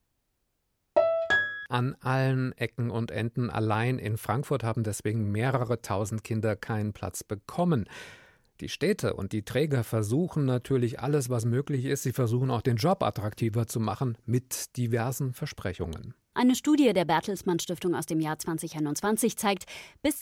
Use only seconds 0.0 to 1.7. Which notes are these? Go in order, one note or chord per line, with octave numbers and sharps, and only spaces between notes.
E5
G#6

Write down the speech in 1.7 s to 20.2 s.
an allen Ecken und Enden. Allein in Frankfurt haben deswegen mehrere tausend Kinder keinen Platz bekommen. Die Städte und die Träger versuchen natürlich alles, was möglich ist. Sie versuchen auch den Job attraktiver zu machen mit diversen Versprechungen. Eine Studie der Bertelsmann Stiftung aus dem Jahr 2021 zeigt, bis